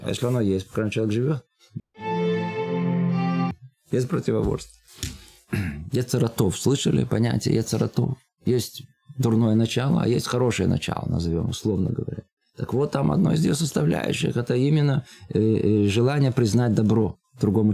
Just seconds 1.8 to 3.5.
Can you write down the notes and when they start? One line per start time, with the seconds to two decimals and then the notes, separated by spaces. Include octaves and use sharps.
1.99 A2 F3 A4
2.55 C3 F3
3.12 C3 F3 G4